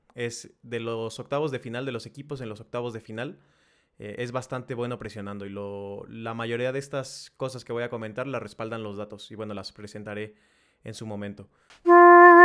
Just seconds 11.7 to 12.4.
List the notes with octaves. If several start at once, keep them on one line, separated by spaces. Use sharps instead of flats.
F4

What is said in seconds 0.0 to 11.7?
es de los octavos de final, de los equipos en los octavos de final, eh, es bastante bueno presionando y lo, la mayoría de estas cosas que voy a comentar las respaldan los datos y bueno, las presentaré en su momento.